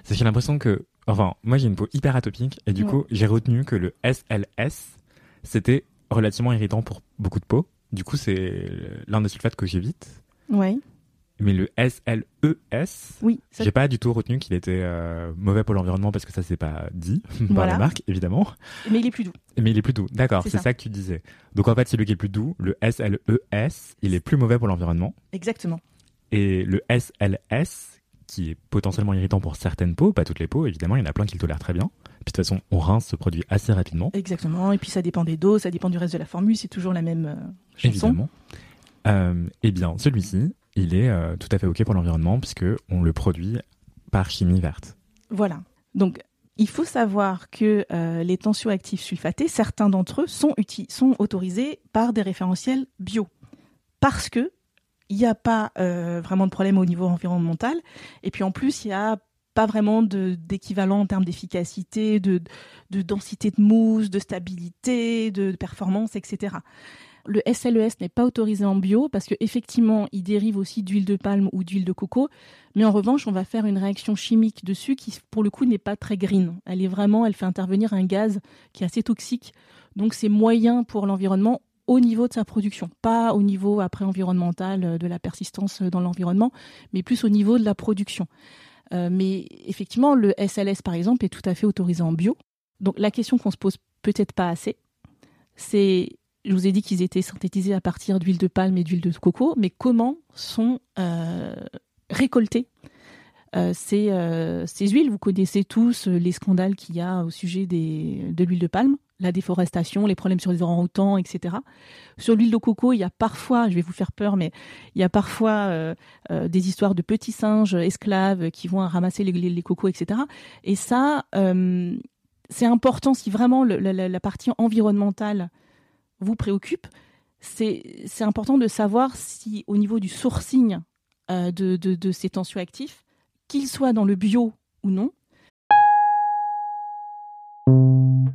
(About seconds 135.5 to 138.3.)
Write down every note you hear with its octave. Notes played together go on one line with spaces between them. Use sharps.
G#5
C3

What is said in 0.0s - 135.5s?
J'ai l'impression que, enfin, moi j'ai une peau hyper atopique et du coup j'ai retenu que le SLS c'était relativement irritant pour beaucoup de peau. Du coup, c'est l'un des sulfates que j'évite. Oui. Mais le SLES, Oui, ça- j'ai pas du tout retenu qu'il était euh, mauvais pour l'environnement parce que ça c'est pas dit par Voilà. la marque évidemment. mais il est plus doux. Mais il est plus doux. D'accord, C'est ça. ça. que tu disais. Donc en fait, celui qui est le plus doux, le SLES, il est plus mauvais pour l'environnement. Exactement. Et le SLS, qui est potentiellement irritant pour certaines peaux, pas toutes les peaux, évidemment, il y en a plein qui le tolèrent très bien. Puis de toute façon, on rince ce produit assez rapidement. Exactement. Et puis ça dépend des doses, ça dépend du reste de la formule. C'est toujours la même euh, chanson. Évidemment. Euh, eh bien, celui-ci, il est euh, tout à fait OK pour l'environnement puisque on le produit par chimie verte. Voilà. Donc, il faut savoir que euh, les tensioactifs sulfatés, certains d'entre eux sont, sont autorisés par des référentiels bio. Parce que il n'y a pas euh, vraiment de problème au niveau environnemental. Et puis en plus, il n'y a pas vraiment d'équivalent en termes d'efficacité, de, de densité de mousse, de stabilité, de performance, etc. Le SLES n'est pas autorisé en bio parce qu'effectivement, il dérive aussi d'huile de palme ou d'huile de coco. Mais en revanche, on va faire une réaction chimique dessus qui, pour le coup, n'est pas très green. Elle est vraiment, elle fait intervenir un gaz qui est assez toxique. Donc, c'est moyen pour l'environnement au niveau de sa production, pas au niveau après environnemental euh, de la persistance dans l'environnement, mais plus au niveau de la production. Euh, mais effectivement, le SLS par exemple est tout à fait autorisé en bio. Donc la question qu'on se pose peut-être pas assez, c'est, je vous ai dit qu'ils étaient synthétisés à partir d'huile de palme et d'huile de coco, mais comment sont euh, récoltés euh, ces, euh, ces huiles? Vous connaissez tous les scandales qu'il y a au sujet des, de l'huile de palme, la déforestation, les problèmes sur les orang-outans, etc. Sur l'huile de coco, il y a parfois, je vais vous faire peur, mais il y a parfois des histoires de petits singes esclaves qui vont ramasser les, les, cocos, etc. Et ça, c'est important si vraiment la partie environnementale vous préoccupe. C'est important de savoir si au niveau du sourcing euh, de, de, de ces tensioactifs, qu'ils soient dans le bio ou non,